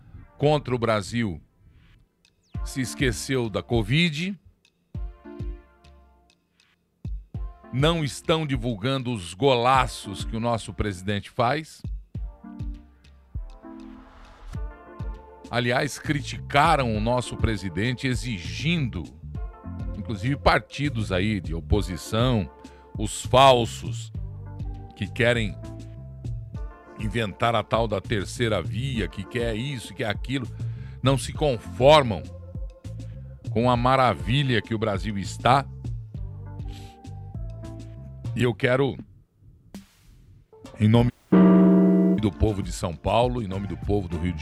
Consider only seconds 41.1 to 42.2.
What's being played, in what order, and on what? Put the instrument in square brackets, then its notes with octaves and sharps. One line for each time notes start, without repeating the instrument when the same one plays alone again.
[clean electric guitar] F#3 D#4 E4 G4 A#4